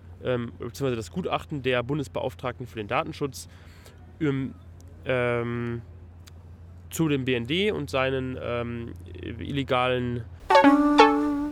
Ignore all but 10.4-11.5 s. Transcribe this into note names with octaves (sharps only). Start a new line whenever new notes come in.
F#4 C#5 A5
C#4 D4
A4 G#5 C#6